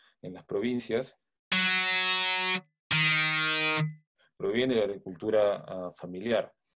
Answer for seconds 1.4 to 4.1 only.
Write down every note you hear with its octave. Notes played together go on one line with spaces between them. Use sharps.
F#3
D#3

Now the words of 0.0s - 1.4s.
en las provincias,